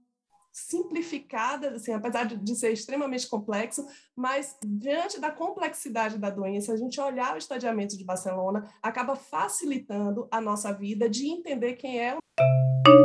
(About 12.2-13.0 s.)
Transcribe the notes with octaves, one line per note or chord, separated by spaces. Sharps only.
C3 E5
D4 D#4 C#5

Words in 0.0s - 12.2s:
simplificada, assim, apesar de ser extremamente complexo, mas diante da complexidade da doença, a gente olhar o estadiamento de Barcelona acaba facilitando a nossa vida de entender quem é o